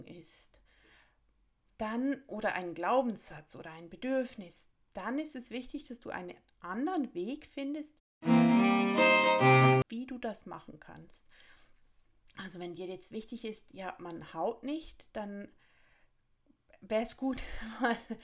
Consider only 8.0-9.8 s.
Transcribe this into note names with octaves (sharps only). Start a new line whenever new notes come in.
E3 A#3 C4
G3
D#4 C5
C3 G4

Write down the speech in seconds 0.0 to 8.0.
ist, dann oder ein Glaubenssatz oder ein Bedürfnis, dann ist es wichtig, dass du einen anderen Weg findest,